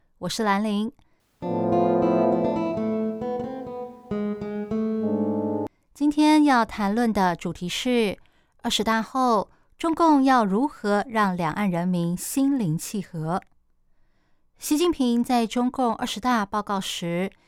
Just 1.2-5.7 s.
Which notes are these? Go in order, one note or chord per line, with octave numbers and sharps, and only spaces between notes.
A2 F3 B3 D4
F4
E4
E4
D4
E4
A3
B3
B3
C4
B3
G#3
G#3
A3
G#2 G#3 D4